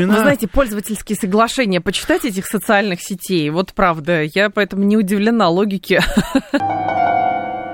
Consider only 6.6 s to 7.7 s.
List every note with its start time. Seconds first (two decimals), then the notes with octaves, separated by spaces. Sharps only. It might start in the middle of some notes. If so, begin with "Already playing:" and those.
Already playing: G#2 E3 G#3 B3 G5
6.70 F#5
6.88 F#5
6.97 F5
7.07 F#5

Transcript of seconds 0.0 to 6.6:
Но, вы знаете, пользовательские соглашения, почитайте этих социальных сетей, вот правда, я поэтому не удивлена логике,